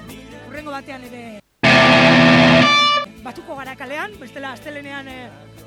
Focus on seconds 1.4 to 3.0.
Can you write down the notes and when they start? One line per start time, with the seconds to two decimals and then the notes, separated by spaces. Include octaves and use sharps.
1.64 E2 C3
2.62 D5